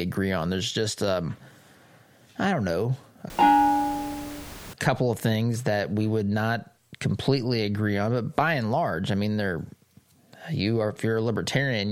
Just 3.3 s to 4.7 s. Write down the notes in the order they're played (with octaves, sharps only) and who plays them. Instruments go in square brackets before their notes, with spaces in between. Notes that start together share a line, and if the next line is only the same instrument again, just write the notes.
[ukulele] D4 G#5 A#5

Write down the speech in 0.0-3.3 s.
agree on. There's just, um, I don't know, a